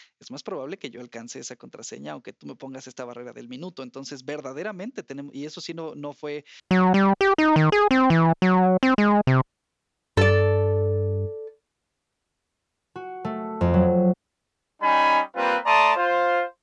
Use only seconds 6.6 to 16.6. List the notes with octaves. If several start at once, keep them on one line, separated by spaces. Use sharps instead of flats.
F#3
G3
G4
D#4
D#3
G#4
C4
E3
F#3
C4
G#3
C3
G2 A4 D5
F#4
A3
F2
F#3
G3 C#4 D#4 G#5 B5
G3 A#3 C4 F4 B4
A3 D5 A5 A#5 C6 D#6
F4 C5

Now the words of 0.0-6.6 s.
es más probable que yo alcance esa contraseña, aunque tú me pongas esta barrera del minuto. Entonces, verdaderamente tenemos, y eso sí no, no fue